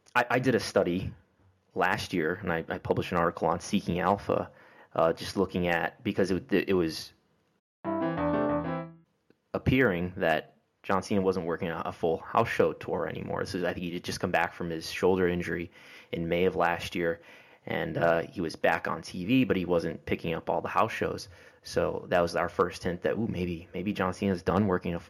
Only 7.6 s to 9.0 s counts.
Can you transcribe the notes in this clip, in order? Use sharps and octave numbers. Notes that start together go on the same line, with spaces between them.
G2 E4
E3 C4
E2 D4
C3 A3 C4
E2
E3 C4 E4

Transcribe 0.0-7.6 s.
I, I, did a study last year, and I, I published an article on Seeking Alpha, uh, just looking at because it, it was